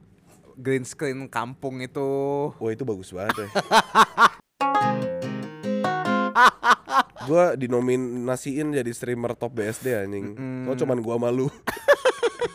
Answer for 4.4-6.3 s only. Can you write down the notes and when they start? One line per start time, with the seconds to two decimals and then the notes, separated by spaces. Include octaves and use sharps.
4.60 F2 C#4
4.75 G#4
4.81 C3 D#3 G#3
5.02 F2
5.22 C3 D#3 G#3
5.43 D#3
5.63 G#3 C4
5.84 D#3 F#4
6.05 G#3 C4 F4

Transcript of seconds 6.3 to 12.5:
gua dinominasiin jadi streamer top BSD anjing. Kok cuman gua malu.